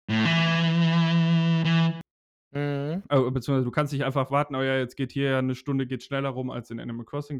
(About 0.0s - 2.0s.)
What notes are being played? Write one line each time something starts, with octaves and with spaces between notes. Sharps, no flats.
A2
E3
E3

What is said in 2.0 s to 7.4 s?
Mhm. äh, beziehungsweise du kannst nicht einfach warten, oh ja, jetzt geht hier ja eine Stunde geht schneller rum als in Animal Crossing.